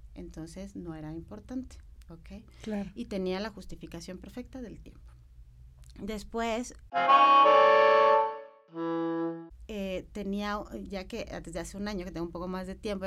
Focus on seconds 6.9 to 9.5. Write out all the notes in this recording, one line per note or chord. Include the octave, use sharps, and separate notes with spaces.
C4 F5 G#5
D#4 G#5 C#6
A4 C#5 D5
E3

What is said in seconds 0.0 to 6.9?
Entonces no era importante, ¿ok? Claro. Y tenía la justificación perfecta del tiempo. Después